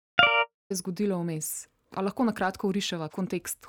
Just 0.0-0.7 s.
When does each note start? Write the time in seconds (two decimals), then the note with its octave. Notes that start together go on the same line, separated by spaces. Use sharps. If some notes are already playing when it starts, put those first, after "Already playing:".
0.19 F5
0.23 D5
0.27 A#4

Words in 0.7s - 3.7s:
je zgodilo vmes? A lahko na kratko uriševa kontekst